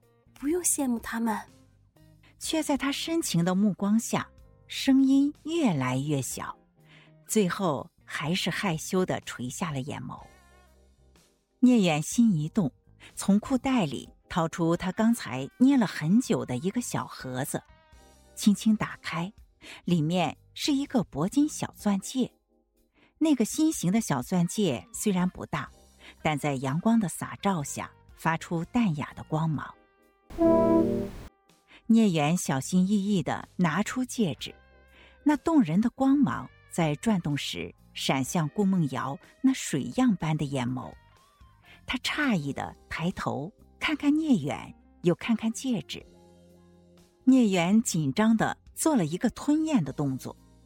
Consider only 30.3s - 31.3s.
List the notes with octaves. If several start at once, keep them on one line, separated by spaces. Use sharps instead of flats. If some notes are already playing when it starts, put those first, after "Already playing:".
A#2 G3 A#3 E4